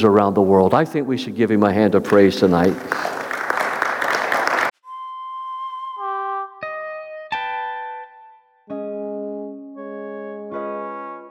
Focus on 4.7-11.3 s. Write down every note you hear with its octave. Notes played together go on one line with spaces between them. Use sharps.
C6
G4
D#5
B4 G5 A5
G#3 C#4 D#5
G#3 C#5
C#4 F4 B4 D#5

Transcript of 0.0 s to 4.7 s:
around the world. I think we should give him a hand of praise tonight.